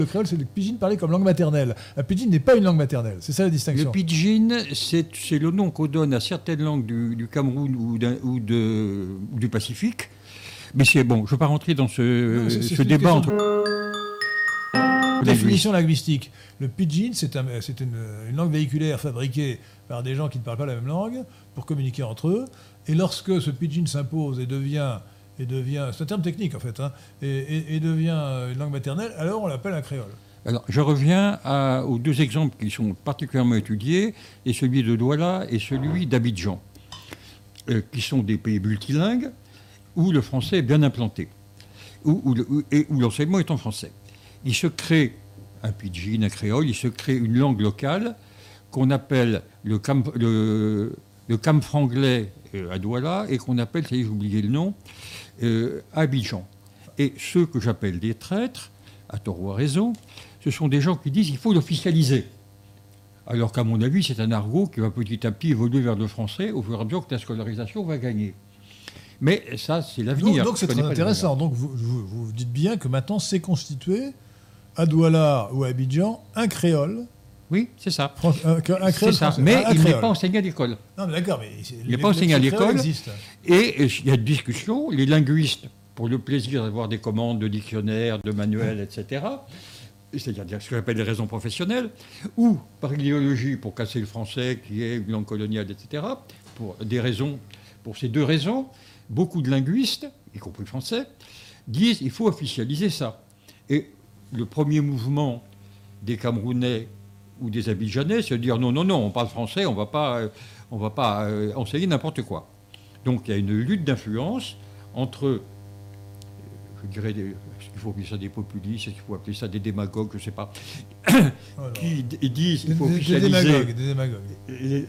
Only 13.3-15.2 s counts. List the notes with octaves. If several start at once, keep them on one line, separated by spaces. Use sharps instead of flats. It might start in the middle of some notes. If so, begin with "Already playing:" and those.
Already playing: G#3
D#6
G#6
D#6
A#6
D#6
C4 A#6
D#6